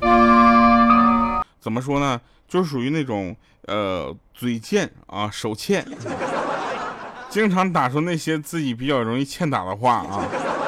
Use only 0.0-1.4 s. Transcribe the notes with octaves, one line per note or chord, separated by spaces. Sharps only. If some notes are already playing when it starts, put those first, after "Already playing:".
A#3 F4 D5
F#3 D#6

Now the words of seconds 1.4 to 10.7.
怎么说呢？就是属于那种呃嘴欠啊手欠，经常打出那些自己比较容易欠打的话啊。